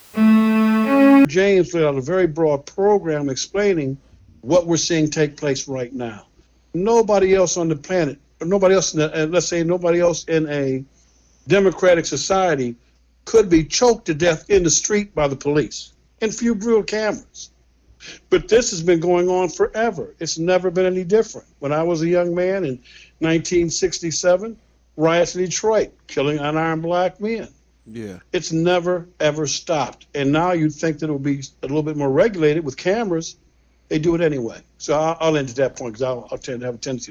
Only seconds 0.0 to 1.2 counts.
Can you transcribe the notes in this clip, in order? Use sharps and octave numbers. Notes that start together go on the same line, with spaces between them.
A3
C#4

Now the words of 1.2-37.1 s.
James laid out a very broad program explaining what we're seeing take place right now. Nobody else on the planet, or nobody else, in the, uh, let's say nobody else in a democratic society could be choked to death in the street by the police and few real cameras. But this has been going on forever. It's never been any different. When I was a young man in 1967, riots in Detroit, killing unarmed black men. Yeah. It's never ever stopped. And now you'd think that it would be a little bit more regulated with cameras. They do it anyway. So I'll, I'll end at that point because I'll, I'll tend to have a tendency